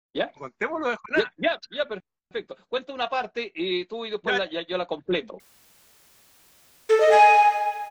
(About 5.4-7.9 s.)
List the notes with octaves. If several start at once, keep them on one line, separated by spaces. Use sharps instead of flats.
A4
D#5
G#5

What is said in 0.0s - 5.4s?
¿Ya? contémoslo de Jonás. Ya, ya, perfecto. Cuenta una parte y tú y después la, yo la completo.